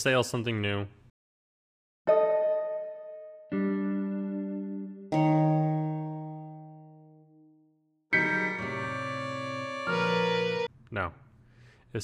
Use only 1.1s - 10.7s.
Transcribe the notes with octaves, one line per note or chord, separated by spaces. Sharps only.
A4 D#5
G3 D4
D#3 C#5
F#3 G3 D#4 G#4 A#4 G6 B6 C#7
A2 C3 C#5 D5
A#2 C#3 F3 A#4 B4 F6